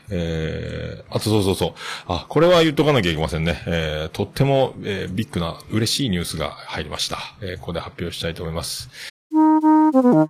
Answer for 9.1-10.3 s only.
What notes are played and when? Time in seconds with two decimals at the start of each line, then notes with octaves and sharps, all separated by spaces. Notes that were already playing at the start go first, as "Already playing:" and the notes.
9.32 D#4
9.62 D#4
9.93 C4
10.03 B3
10.13 D#3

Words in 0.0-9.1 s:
えー、あとそうそうそう。あ、これは言っとかなきゃいけませんね。えー、とっても、えー、ビッグな嬉しいニュースが入りました。えー、ここで発表したいと思います。